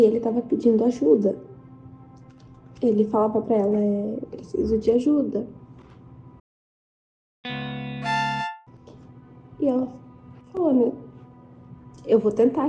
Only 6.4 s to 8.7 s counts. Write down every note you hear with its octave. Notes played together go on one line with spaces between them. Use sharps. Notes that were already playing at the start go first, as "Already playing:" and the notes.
C#2 B3
F5 A5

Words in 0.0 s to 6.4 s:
ele estava pedindo ajuda. Ele falava para ela: é, preciso de ajuda.